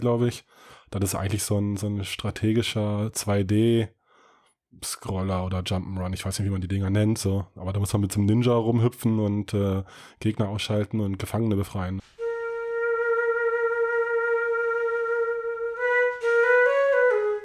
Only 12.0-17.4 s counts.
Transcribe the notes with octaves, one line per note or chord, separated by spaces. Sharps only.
A#4
B4
A#4
B4
C#5
C#5
B4
G#4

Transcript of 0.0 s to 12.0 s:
glaube ich. Das ist eigentlich so ein, so ein strategischer 2D Scroller oder Jump'n'Run. Ich weiß nicht, wie man die Dinger nennt, so. Aber da muss man mit so einem Ninja rumhüpfen und äh, Gegner ausschalten und Gefangene befreien.